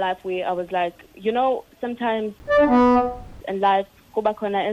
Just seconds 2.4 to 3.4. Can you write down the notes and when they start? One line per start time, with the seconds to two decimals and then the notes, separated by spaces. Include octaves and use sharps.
2.50 D5
2.59 D4
2.68 B3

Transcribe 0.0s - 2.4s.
life where I was like, you know, sometimes